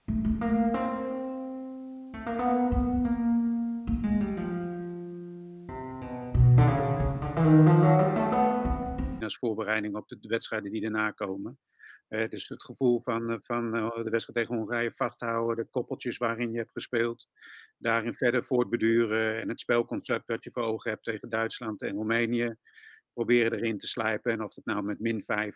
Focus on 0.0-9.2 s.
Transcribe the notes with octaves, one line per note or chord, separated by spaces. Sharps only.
A3
A3
A#3
C4
A3
A#3
B3
B3
A#3
A#3
G#3
G3
F3
C3
B2
B2
D3
C#3
C#3
D3
E3
D#3
F3
F#3
G3
A3
B3
C4
C4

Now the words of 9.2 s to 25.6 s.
als voorbereiding op de, de wedstrijden die daarna komen. Uh, dus het gevoel van, van uh, de wedstrijd tegen Hongarije vasthouden, de koppeltjes waarin je hebt gespeeld, daarin verder voortbeduren en het spelconcept dat je voor ogen hebt tegen Duitsland en Roemenië, proberen erin te slijpen. En of het nou met min 5